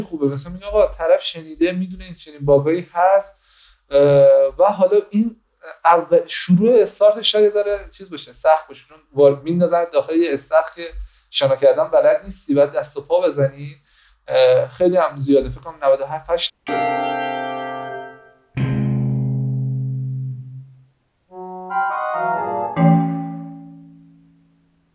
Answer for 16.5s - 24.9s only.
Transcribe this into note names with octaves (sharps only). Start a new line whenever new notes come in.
C3 D4 G4 A4 A#4 F5 G6
C3 G#3
F#3
G5 B5 C6 F6
D#5 F#5 C6 C#6 D#6
E3 F#3 F5 A#5
G2 A#2 A#3 G#4 A5
E3 A3 C#4 C#5 G5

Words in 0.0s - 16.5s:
خوبه. مثلا میگه آقا طرف شنیده می‌دونه این چنین باگایی هست و حالا این شروع استارتش شاید داره چیز باشه سخت باشه. چون میندازن داخل یه استخ شنا کردن بلد نیستی. بعد دست و پا بزنی. خیلی هم زیاده. فکر کنم 97 8